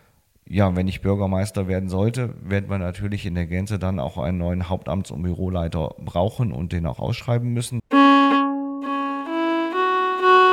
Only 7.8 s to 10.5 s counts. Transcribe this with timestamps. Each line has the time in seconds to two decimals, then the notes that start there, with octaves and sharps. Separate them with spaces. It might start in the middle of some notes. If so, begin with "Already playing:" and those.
7.92 C#4
8.84 C#4
9.29 E4
9.75 F#4
10.21 F#4